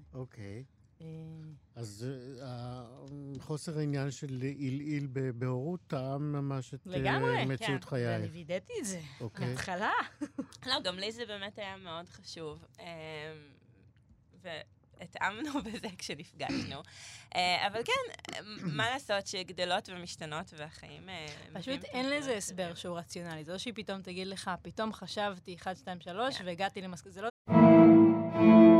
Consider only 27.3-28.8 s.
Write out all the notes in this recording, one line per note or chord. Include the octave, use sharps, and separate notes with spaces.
A2 E3 G3 A#3 E4
A2 F3 A3 E4